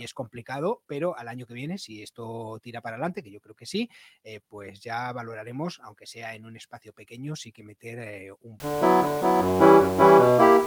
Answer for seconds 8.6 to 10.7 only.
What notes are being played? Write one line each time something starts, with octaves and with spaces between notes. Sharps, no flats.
D3
F#3 B3 E4
D3
F#3 B3 E4
F#2
E3 G3 C#4 E4
F#2
E3 G3 C#4 E4
B2
A#3 E4 G4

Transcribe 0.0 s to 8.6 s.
y es complicado, pero al año que viene, si esto tira para adelante, que yo creo que sí, eh, pues ya valoraremos, aunque sea en un espacio pequeño, sí que meter eh, un